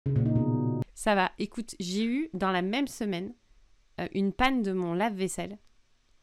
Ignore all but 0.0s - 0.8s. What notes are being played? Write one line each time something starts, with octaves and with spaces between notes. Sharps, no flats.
C#3
A#2
D#4
B2